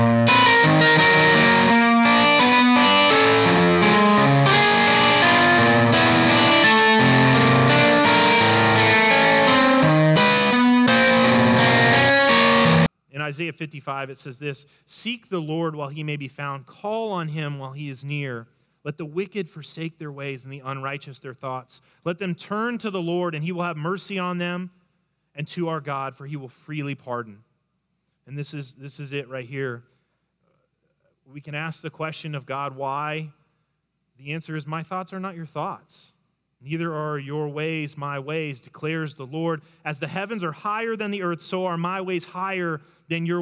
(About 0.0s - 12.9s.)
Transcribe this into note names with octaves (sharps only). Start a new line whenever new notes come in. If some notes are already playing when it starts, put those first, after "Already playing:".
Already playing: A#2
C4 B4
A#4
D#3
A#4
F#3 A#4
A#3
A#3
D4
B3 B4
D4
C#4 A4
F3
G#3
C#3
G4
A#3 G#4
D4
B3 F4
A#2
B3 E4
D4
A3 A4
C3
A#3
D4
A3 A#4
A2
A3
C#4
C4
D#3
G#3 B4
B3
A#3 C5
B2
A#3
C#4
A#3 C#5
E3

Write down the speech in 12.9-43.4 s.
In Isaiah 55, it says this Seek the Lord while he may be found, call on him while he is near. Let the wicked forsake their ways and the unrighteous their thoughts. Let them turn to the Lord, and he will have mercy on them, and to our God, for he will freely pardon. And this is, this is it right here. We can ask the question of God, why? The answer is, My thoughts are not your thoughts. Neither are your ways my ways, declares the Lord. As the heavens are higher than the earth, so are my ways higher than your